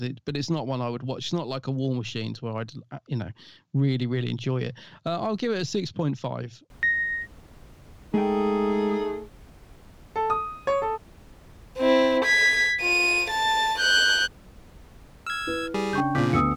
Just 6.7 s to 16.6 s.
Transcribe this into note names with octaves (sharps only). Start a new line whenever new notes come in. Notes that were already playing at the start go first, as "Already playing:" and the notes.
A#6
G#3 A3 D#4 G#4 G5
A4
D#6
C#5
A4
C4 E4
G#6 B6
F4 D#7
A5 A6
F#6 G6
E6 F6 G#6
E4 B4
G3 G#4
C#3 D4 G5 C#6 G6
A#2 C#3 C4 D4 F4 D6 G6 B6
D2 B3 D#6 E6 C#7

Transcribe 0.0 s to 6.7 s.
it, but it's not one I would watch. It's not like a War Machines where I'd uh, you know really really enjoy it. Uh, I'll give it a six point five.